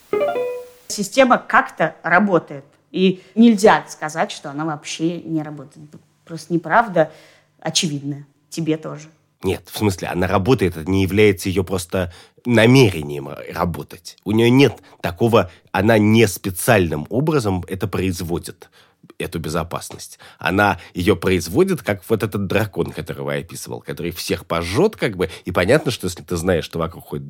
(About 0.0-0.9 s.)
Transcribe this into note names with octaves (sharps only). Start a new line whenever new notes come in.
G#4
D5
F5
B4